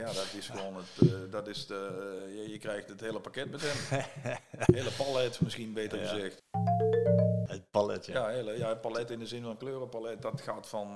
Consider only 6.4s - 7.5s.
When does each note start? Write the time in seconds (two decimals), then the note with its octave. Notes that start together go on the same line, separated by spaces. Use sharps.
6.54 A2 F3 G5
6.67 F5
6.80 A4
6.93 A#4
7.06 A2 F3 D5
7.19 D#5